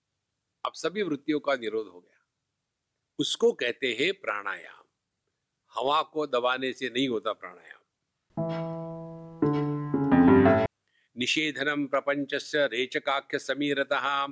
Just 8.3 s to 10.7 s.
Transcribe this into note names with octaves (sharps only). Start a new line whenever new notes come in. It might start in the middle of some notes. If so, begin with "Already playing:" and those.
E3
D3
C#3
F2
G2
A2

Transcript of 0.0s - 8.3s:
अब सभी वृत्तियों का निरोध हो गया। उसको कहते हैं प्राणायाम। हवा को दबाने से नहीं होता प्राणायाम।